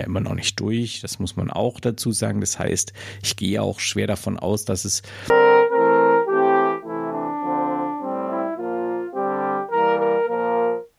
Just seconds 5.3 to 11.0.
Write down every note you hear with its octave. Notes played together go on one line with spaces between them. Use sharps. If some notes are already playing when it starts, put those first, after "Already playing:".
Already playing: D3 G3 C4 A#4
E3 A3 C4 A#4
E3 A3 C4 G4
C3 E3 A3 E4
D4
D3 F3 C4
A2 G3 C4
E4
A#2 F3 A#3 F4
D3 G3 C4 G4
E3 G3 A#3 A#4
A#4
A#2 F3 A#3 A#4